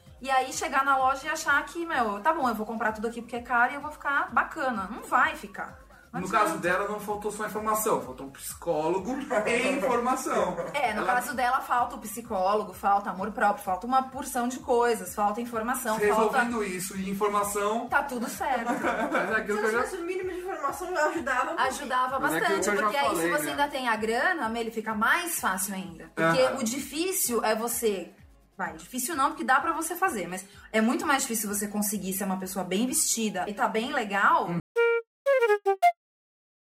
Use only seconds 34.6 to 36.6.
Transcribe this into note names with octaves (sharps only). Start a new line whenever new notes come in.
A#4
C#5
C5
A#4
G#4
G4
F5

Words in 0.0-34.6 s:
E aí chegar na loja e achar que, meu, tá bom, eu vou comprar tudo aqui porque é caro e eu vou ficar bacana. Não vai ficar. No caso dela, não faltou só informação, faltou um psicólogo e informação. É, no Ela caso dela falta o psicólogo, falta amor próprio, falta uma porção de coisas, falta informação, falta. Resolvendo isso e informação, Tá tudo certo. Mas é Se eu eu já... tivesse o mínimo de informação, ajudava. muito. Ajudava é bastante, já porque aí falei, se você né? ainda tem a grana, ele fica mais fácil ainda. Porque Aham. o difícil é você. Vai, difícil não, porque dá pra você fazer, mas é muito mais difícil você conseguir ser uma pessoa bem vestida e tá bem legal, Uhum.